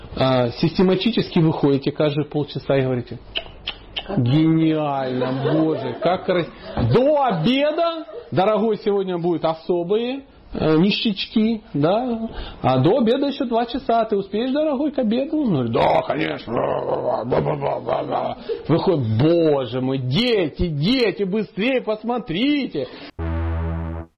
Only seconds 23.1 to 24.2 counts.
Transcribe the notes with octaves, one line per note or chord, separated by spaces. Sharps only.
E2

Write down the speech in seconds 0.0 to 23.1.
а, систематически выходите каждые полчаса и говорите, гениально, боже, как красиво. До обеда, дорогой, сегодня будут особые ништячки, да, а до обеда еще два часа, ты успеешь, дорогой, к обеду? Он говорит, да, конечно. Выходит, боже мой, дети, дети, быстрее посмотрите,